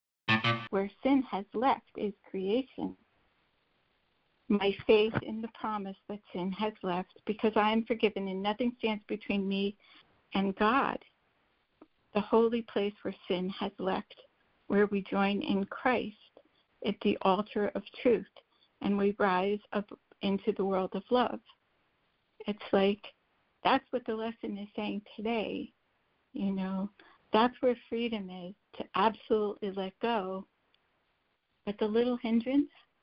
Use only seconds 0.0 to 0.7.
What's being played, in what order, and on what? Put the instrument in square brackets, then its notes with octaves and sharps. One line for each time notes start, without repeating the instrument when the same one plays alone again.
[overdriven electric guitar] A2
A#2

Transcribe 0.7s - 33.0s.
Where sin has left is creation. My faith in the promise that sin has left because I am forgiven and nothing stands between me and God. The holy place where sin has left, where we join in Christ at the altar of truth and we rise up into the world of love. It's like that's what the lesson is saying today. You know, that's where freedom is to absolutely let go. But the little hindrance